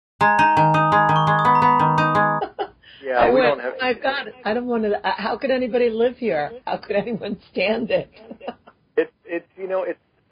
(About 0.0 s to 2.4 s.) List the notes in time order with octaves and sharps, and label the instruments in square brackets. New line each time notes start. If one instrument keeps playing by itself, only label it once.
[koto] G#3 [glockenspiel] A#5
[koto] D#4 [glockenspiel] A#5
[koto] D#3 [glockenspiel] G#5
[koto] D#4 [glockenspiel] D#6
[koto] G#3 [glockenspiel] B5
[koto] D#3
[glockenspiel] C#6
[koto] G#3
[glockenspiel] D#6
[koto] B3
[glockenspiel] A#5
[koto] B3 [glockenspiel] B5
[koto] D#3
[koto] D#4 [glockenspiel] D#6
[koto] G#3